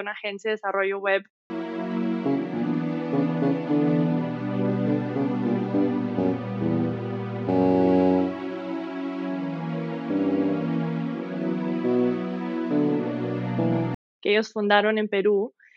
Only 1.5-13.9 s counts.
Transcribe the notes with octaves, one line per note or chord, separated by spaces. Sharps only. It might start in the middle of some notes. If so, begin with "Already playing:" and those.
Already playing: F#3 A#3 E4
C#3 E3 B3 D4
A#2
C#3
C#3
D3
B2 G3 B3 D4
D3
C#3
A#2
G2 A#2 G3 B3
F#2
E2
F#2 F#3 C#4 E4
E3 A#3 C#4
G2
F#3 B3 E4
B2
B2 D3 F#3 A#3 D4
E3